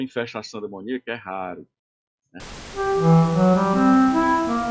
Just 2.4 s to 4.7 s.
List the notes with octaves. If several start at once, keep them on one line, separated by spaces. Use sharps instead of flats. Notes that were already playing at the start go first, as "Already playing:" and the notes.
G4
E3
F#3
G3
C4
E4
A#3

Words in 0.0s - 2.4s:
infestação demoníaca é raro. É